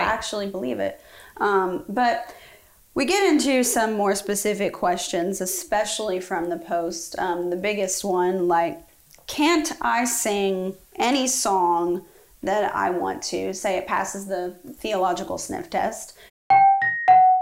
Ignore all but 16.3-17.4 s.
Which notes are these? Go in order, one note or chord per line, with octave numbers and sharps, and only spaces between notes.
G5
A#6
F#5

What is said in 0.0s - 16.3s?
actually believe it. Um, but we get into some more specific questions, especially from the post. Um, the biggest one, like, can't I sing any song that I want to? Say it passes the theological sniff test.